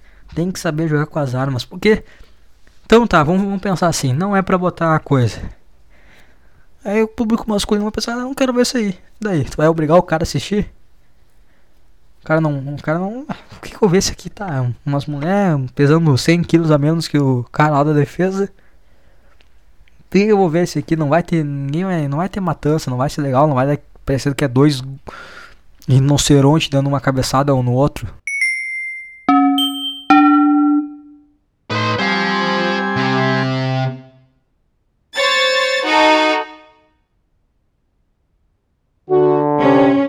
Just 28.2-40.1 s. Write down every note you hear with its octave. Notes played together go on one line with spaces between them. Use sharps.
C#7
C7
C#4
G7
D4
A2 D#4 B4 C6
G3 C4 C5 F5 G#5
C3
C5 C#5 A6
D#4 F#4 A4
D3 F#4
C3 C#4